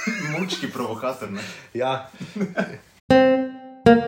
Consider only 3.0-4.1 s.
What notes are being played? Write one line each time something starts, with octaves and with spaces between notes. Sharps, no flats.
C4
A#3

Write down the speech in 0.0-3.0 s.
Mučki provokator. Ne? ja.